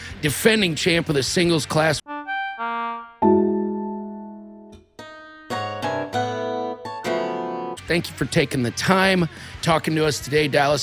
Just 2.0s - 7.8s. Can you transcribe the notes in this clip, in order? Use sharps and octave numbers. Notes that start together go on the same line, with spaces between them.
D4
G5
A#3
G#3 E4 F#4 A5
D#4
G#2 C#5 F#5 A#5
G2 C3 D4 A#4 G#5
A2 B3 F#5
C#5 A5
C#3 F3 F#3 A3 B3